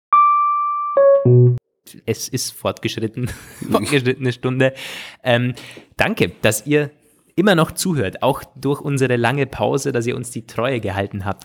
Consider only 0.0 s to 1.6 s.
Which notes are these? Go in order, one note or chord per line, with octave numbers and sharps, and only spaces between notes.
D6
C#5
B2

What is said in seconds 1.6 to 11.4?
es ist fortgeschritten, fortgeschrittene Stunde. Ähm, danke, dass ihr immer noch zuhört, auch durch unsere lange Pause, dass ihr uns die Treue gehalten habt